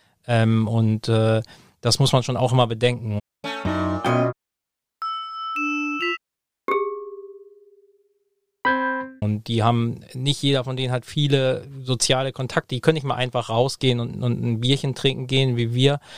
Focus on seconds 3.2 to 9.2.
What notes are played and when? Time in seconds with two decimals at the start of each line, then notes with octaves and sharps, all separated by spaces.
3.44 A3 C#4
3.65 F#2 A#2 D#4 E4
4.05 F#2 B2 B3 C#4 F4 D#5 G5
5.02 E6
5.56 D4 E7
6.01 F4 B6 F7
6.68 G4 G#4
8.65 C4 B5 G6 G#6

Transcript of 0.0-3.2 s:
Ähm, und äh, das muss man schon auch immer bedenken.